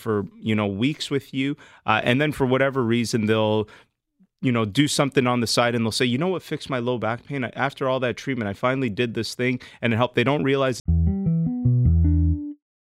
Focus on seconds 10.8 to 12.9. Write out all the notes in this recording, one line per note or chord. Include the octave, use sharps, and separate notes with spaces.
E2
G3
E3
B3
B2
E2
D4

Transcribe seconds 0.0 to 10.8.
for you know weeks with you, uh, and then for whatever reason they'll you know, do something on the side and they'll say, you know what fixed my low back pain? After all that treatment, I finally did this thing and it helped. They don't realize